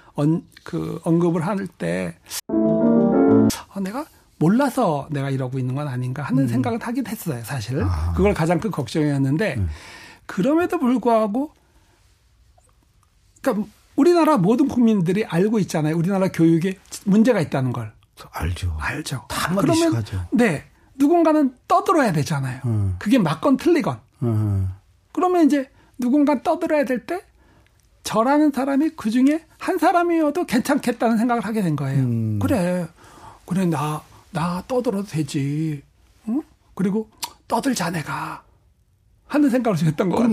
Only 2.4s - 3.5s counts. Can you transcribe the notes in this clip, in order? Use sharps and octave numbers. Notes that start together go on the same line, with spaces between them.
A3 E4
E3
A#3 D4
G3
C#4 F4 A4
A2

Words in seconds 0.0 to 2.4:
언, 그 언급을 할 때,